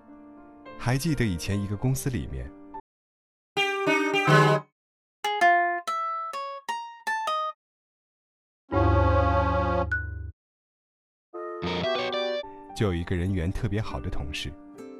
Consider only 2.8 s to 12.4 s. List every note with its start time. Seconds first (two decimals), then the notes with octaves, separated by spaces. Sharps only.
3.57 G4
3.86 D4 D#4
4.13 G4
4.27 D3 F#3 G#3
5.24 G#4
5.41 F4
5.87 E5
6.33 C#5
6.69 A#5
7.07 A5
7.27 D#5
8.71 D2 G2 F3 C#4 E4
9.92 F#6
11.34 F4 A4 D#5
11.63 F2 A#4
11.83 B3 F#4 G4 E5
11.95 B4 C#5
12.14 D5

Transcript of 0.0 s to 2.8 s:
还记得以前一个公司里面，